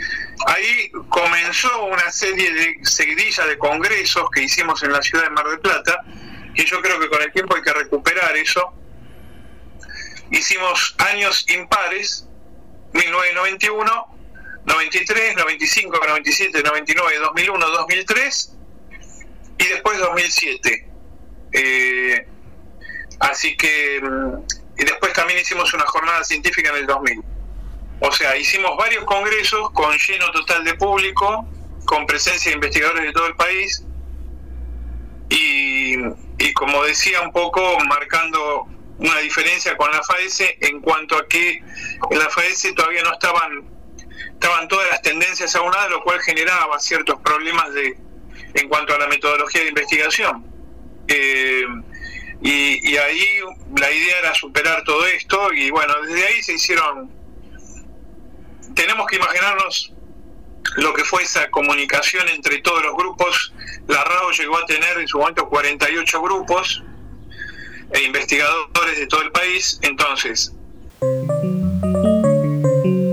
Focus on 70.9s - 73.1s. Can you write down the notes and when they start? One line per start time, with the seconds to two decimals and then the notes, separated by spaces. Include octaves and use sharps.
71.02 C3 C5
71.23 D#3
71.29 D5
71.43 F#3
71.63 F2
71.83 F#3 D#5
71.95 D5
72.03 A3 D#5
72.24 D3 C#5
72.44 D3
72.64 C#3 C5
72.84 F#3